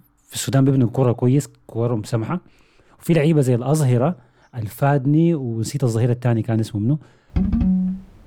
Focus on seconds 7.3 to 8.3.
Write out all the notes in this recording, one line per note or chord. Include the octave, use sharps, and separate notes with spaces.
F#3
G#3
A#3
F#3